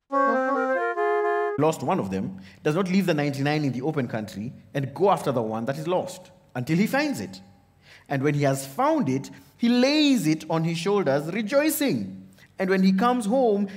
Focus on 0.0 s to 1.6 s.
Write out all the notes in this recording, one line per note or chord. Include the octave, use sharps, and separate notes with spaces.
C#4 C5
A#3
C4
C#4
C4 A#4
C5
F4 A#4
F4 G#4
F4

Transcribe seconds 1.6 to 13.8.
lost one of them, does not leave the 99 in the open country and go after the one that is lost until he finds it? And when he has found it, he lays it on his shoulders, rejoicing. And when he comes home,